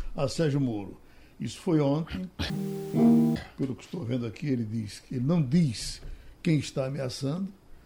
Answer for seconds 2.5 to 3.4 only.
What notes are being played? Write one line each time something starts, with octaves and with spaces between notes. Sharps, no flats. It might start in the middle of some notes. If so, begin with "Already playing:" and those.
Already playing: D#3 G3 G4
D#3 A#3 E4 G4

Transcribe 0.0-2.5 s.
a Sérgio Moro. Isso foi ontem,